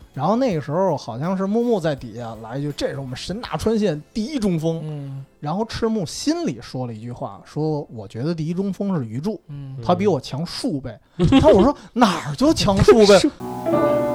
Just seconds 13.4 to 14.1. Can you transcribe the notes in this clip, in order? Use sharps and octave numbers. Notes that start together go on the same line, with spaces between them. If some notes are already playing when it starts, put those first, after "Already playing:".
Already playing: B1 B2
E4
C#2 B2 D4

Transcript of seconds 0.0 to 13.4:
然后那个时候好像是木木在底下来一句：“这是我们神大川县第一中锋。”嗯然后赤木心里说了一句话，说：“我觉得第一中锋是鱼柱，嗯他比我强数倍。”然后我说：“哪儿就强数倍？”